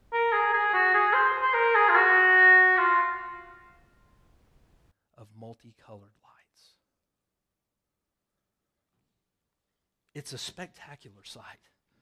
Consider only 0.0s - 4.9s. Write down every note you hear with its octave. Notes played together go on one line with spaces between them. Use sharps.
A#4
G#4
G#4
F#4
G#4
C5
C5
A#4
G#4
F4
F#4
F4